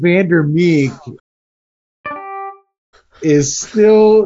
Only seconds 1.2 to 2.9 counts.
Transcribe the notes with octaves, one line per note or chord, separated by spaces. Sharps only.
D5
D4
G4